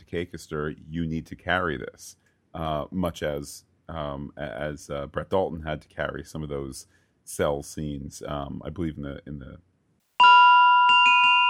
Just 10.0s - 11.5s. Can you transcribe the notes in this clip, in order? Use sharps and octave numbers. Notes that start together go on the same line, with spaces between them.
B5 F6 F7
F7
D#7
F7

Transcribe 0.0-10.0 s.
De Caestecker, "You need to carry this," uh, much as um, as uh, Brett Dalton had to carry some of those cell scenes. Um, I believe in the in the